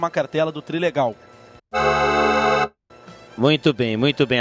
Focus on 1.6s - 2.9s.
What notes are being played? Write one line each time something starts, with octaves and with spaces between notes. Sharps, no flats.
D2 A3 G#4 C5 F#5 E6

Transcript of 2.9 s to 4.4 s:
Muito bem, muito bem.